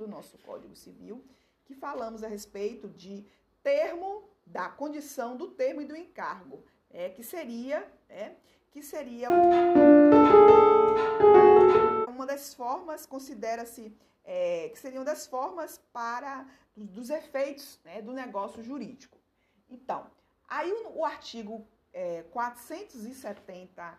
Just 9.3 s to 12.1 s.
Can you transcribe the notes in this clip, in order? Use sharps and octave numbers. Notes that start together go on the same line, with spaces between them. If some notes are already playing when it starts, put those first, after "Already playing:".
Already playing: F4
D4
A4
G#4
A4
G#4
F#4
G#4
A4
A4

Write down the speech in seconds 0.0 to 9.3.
do nosso Código Civil, que falamos a respeito de termo da condição do termo e do encargo, é que seria, é, que seria